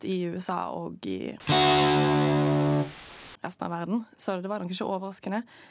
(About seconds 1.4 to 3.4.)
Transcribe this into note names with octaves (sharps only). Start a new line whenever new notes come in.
D3 F#4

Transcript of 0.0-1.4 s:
i USA og i